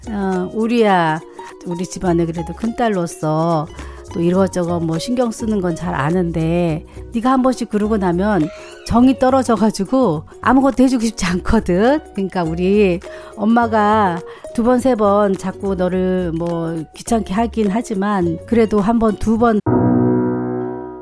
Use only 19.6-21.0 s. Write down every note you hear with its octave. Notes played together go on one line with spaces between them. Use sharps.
B1 B2